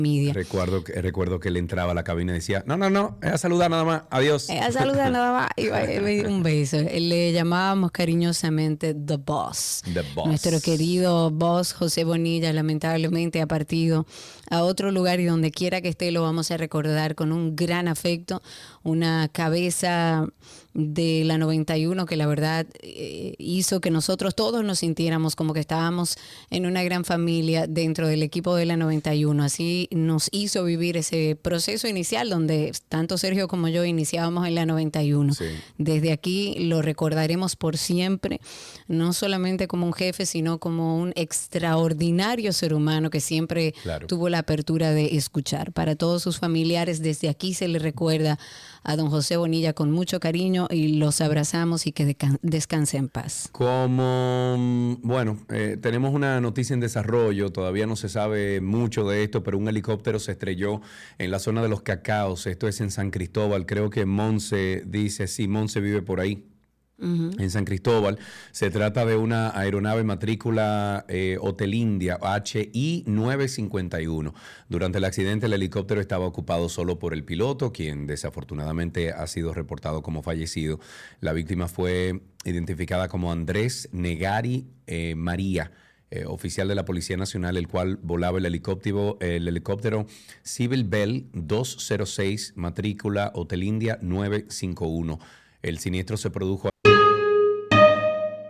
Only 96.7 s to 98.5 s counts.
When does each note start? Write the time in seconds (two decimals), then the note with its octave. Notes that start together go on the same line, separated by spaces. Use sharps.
96.85 G#4
97.71 D#5